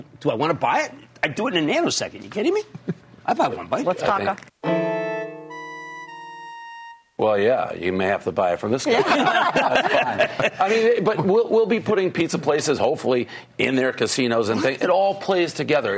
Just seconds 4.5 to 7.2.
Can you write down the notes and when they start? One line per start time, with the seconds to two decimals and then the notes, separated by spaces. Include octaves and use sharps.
4.64 D#3 F3 E4 A4 E5
5.50 B5
6.08 A#5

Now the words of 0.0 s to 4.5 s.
It, do I want to buy it? I do it in a nanosecond. You kidding me? I've had one bite. Let's talk.